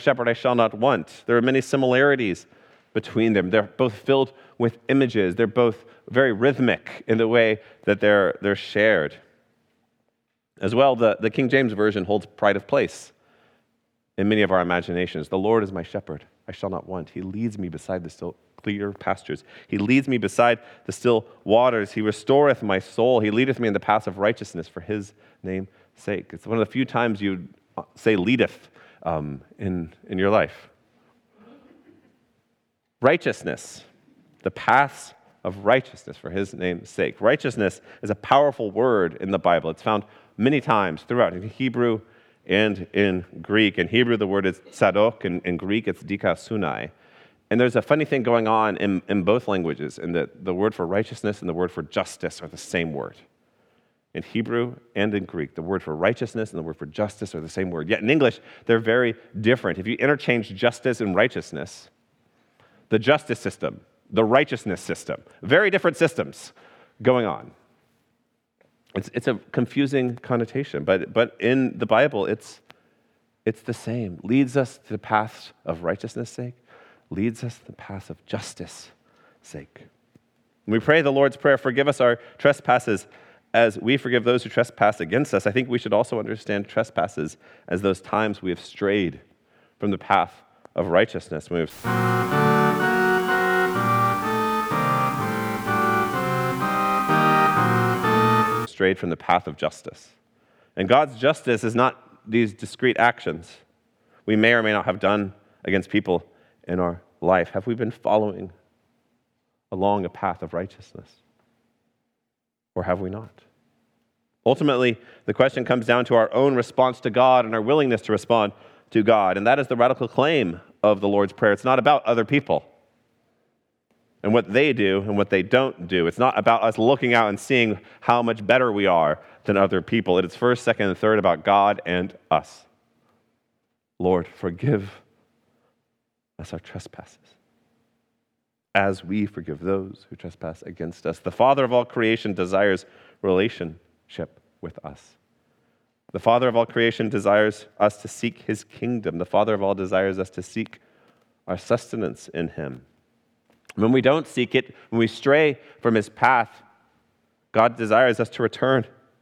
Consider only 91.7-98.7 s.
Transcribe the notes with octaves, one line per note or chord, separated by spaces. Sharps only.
A#2 F#3 C4
D3 F#3 A3
F#3 A#3 F#4
F#3 C4 F#4 A#4
A#2 G3 D4
A3 D#4 A4
C3 D#3 G3 A#3 D4
A2 G3 C4
A2 G3 D4 F#4
C3 F#3 C4
G3 C4 D#4
D#3 G3 A#3 D#4 G4
A#2 F#3 C4
A#2 A3 D#4 A4
A#2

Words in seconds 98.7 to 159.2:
strayed from the path of justice. And God's justice is not these discrete actions we may or may not have done against people in our life? Have we been following along a path of righteousness? Or have we not? Ultimately, the question comes down to our own response to God and our willingness to respond to God. And that is the radical claim of the Lord's Prayer. It's not about other people and what they do and what they don't do. It's not about us looking out and seeing how much better we are than other people. It is first, second, and third about God and us. Lord, forgive us our trespasses as we forgive those who trespass against us. The Father of all creation desires relationship with us. The Father of all creation desires us to seek his kingdom. The Father of all desires us to seek our sustenance in him. When we don't seek it, when we stray from his path, God desires us to return